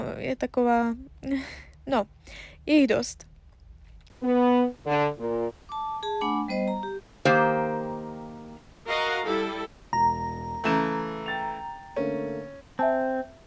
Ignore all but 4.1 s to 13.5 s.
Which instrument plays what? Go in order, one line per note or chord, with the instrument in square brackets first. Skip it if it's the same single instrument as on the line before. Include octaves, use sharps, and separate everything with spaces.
[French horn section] B3
D3
A#2
[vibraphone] A5 D6
G#4 A5
A3 D4 F#5 G#5 B5 D6
G3 B3 C5 D#5
A#5
G4
[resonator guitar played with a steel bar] D#3 A#3 G4 C5
[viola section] F#4 A#4 D#5 F5 F#5 A#5
G3 E4 A4
[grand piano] E1 [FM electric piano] A#5
[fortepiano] C#3 E3 A3 [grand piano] G6 E7
[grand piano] G5 A6 F7
[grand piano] D3 A3 A#3 [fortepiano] C#4
[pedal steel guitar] C4 [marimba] E5 G#5 A5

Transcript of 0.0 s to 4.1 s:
je taková... No, je jich dost.